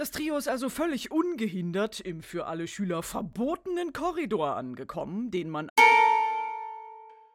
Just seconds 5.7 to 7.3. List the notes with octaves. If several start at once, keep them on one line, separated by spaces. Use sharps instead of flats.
A4 A#4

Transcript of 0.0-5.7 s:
Das Trio ist also völlig ungehindert im für alle Schüler verbotenen Korridor angekommen, den man